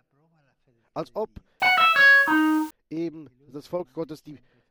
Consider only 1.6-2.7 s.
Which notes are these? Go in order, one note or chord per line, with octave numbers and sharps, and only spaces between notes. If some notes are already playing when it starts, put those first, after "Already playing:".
F#5
E5
C#5
D#4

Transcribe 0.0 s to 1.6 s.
Als ob